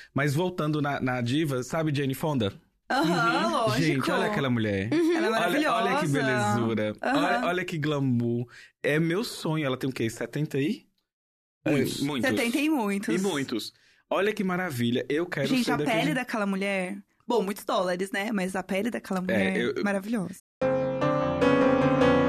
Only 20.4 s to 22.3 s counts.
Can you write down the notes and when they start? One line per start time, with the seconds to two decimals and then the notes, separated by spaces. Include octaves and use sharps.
20.61 F#1 C4
20.82 F#1
21.01 D3 C4 D4
21.21 F2
21.41 F#1 B3 C#4
21.61 F#1 C4
21.81 D3 C4
22.01 F2 B3 C#4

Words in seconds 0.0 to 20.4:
Mas voltando na, na diva, sabe Jane Fonda? Aham, lógico. Gente, olha aquela mulher. Ela é Olha, maravilhosa. olha que belezura. Aham. Olha, olha que glamour. É meu sonho. Ela tem o quê? 70 aí? Muitos. É, muitos. 70 e muitos. E muitos. Olha que maravilha. Eu quero Gente, ser a daquele... pele daquela mulher. Bom, muitos dólares, né? Mas a pele daquela mulher eu- eu- maravilhosa.